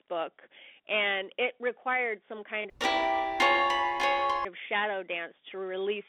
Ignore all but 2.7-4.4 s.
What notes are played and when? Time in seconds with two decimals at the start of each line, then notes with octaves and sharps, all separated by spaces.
2.81 E4 G4 A#4 D5 A#5
3.40 F4 G#4 C#5 A#5
3.70 B5
4.00 F4 G#4 C#5
4.29 C6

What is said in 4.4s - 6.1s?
of shadow dance to release